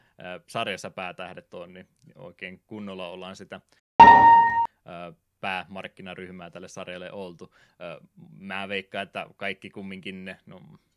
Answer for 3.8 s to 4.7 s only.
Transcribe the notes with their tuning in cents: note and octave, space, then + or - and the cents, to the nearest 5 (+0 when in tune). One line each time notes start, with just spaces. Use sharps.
A#5 -15